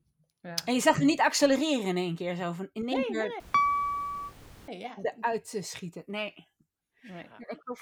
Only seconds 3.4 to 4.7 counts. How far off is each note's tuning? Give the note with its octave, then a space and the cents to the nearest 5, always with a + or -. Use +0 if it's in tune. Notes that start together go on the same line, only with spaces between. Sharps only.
D6 -45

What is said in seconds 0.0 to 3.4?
ja. En je zag er niet accelereren in één keer zo, van in één Nee, keer